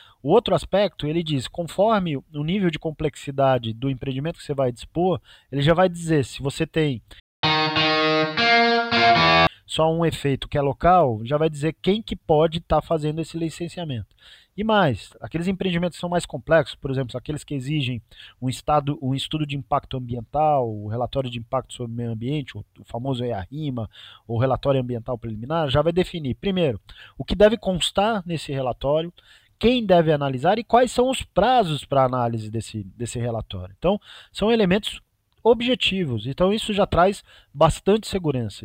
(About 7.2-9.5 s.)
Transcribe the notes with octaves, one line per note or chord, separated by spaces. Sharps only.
D#3
D#3
A#3
A#3 F4
E3 B3